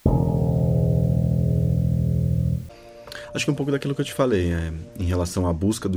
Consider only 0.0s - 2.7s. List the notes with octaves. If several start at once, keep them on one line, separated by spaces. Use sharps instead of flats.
E1 C#2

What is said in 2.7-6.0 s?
Acho que um pouco daquilo que eu te falei, é, em relação à busca do